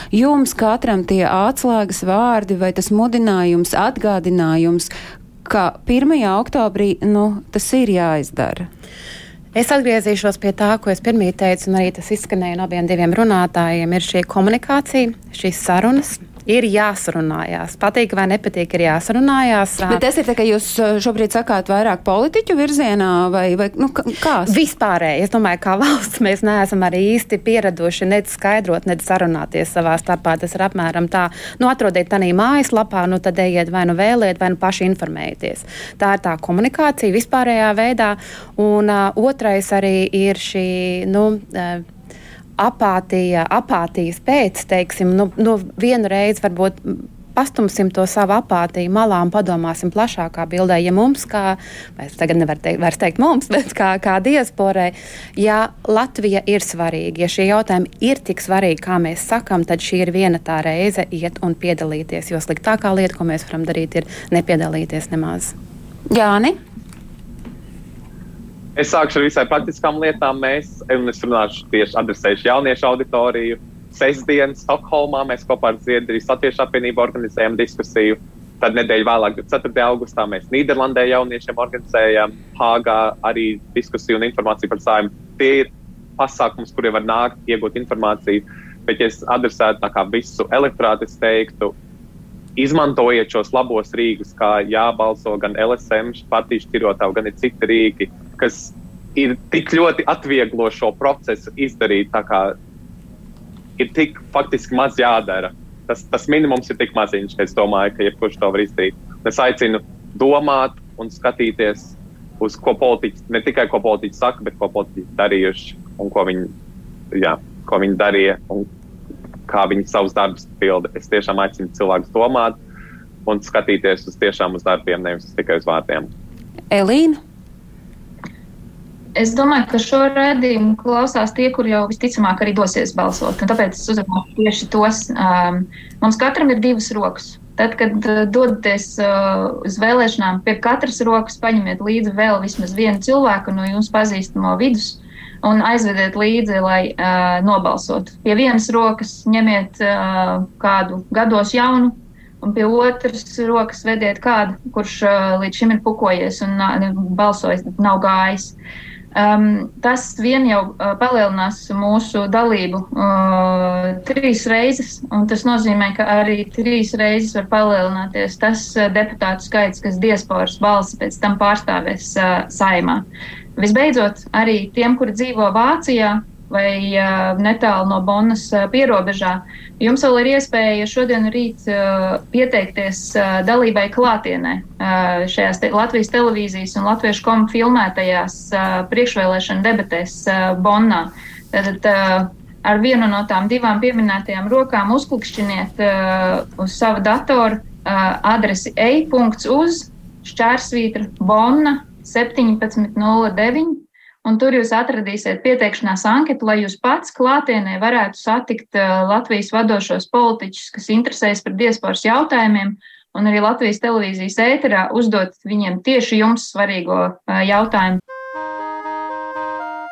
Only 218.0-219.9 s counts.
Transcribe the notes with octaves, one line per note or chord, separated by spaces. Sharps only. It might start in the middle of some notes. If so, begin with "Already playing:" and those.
C5
D#4
G#4
D#4
C5
D#4
F5